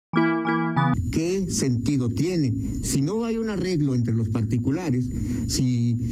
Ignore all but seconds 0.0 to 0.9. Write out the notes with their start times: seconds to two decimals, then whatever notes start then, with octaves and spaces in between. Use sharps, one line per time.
0.13 E3 A#3 E4
0.45 E3 A#3 E4
0.76 C#3 E3 B3